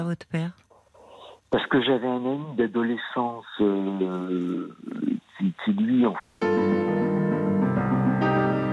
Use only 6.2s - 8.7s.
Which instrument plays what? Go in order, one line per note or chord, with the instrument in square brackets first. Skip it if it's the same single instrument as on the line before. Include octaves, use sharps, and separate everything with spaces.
[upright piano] G2 [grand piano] F4 A4
[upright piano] G2
G2
D#3
G2
D#3
G2
G2
C3
C2
C3
C3
[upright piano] C3 [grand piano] D#4 G4
[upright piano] G3
G3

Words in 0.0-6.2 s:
votre père? Parce que j'avais un ami d'adolescence euh, qui, qui, lui en